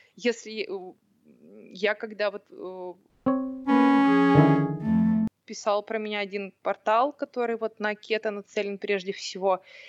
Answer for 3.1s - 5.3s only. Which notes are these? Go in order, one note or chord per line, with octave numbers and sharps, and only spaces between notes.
C4 C#5
A#3 C#4 B4
F3 G#4
D3 D#3 E4
F2 A3